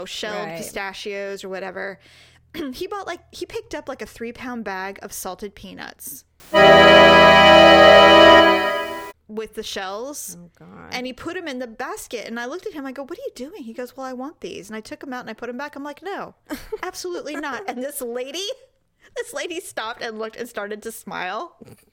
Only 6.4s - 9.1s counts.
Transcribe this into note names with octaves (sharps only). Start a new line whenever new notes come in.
E2 G3 E4 D#5 B5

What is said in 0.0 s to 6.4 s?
shelled Right. pistachios or whatever. he bought like, he picked up like a three pound bag of salted peanuts